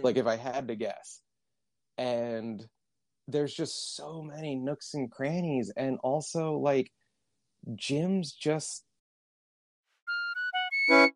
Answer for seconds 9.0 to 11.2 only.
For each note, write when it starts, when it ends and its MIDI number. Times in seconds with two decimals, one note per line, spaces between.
10.07 10.33 89
10.35 10.50 90
10.53 10.68 78
10.71 11.07 97
10.90 11.04 61
10.90 11.04 64
10.90 11.04 71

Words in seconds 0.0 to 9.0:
Like if I had to guess, and there's just so many nooks and crannies, and also like gyms just